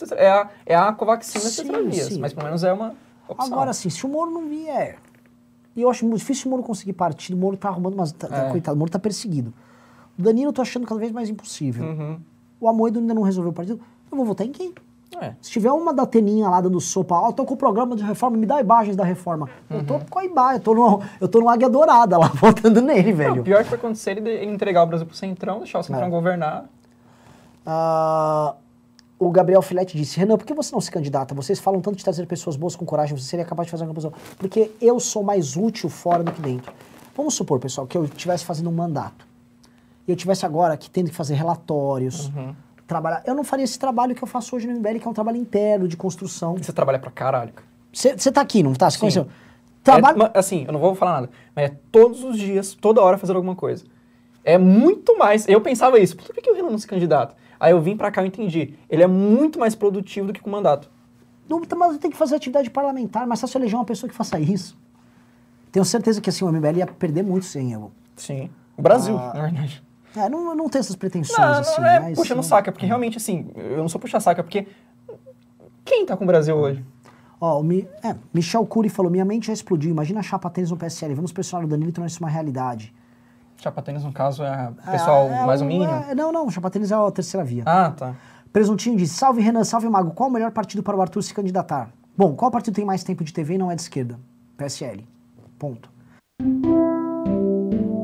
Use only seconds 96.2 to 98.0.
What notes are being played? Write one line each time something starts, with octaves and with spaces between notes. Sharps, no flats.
C4
E4
G3
A3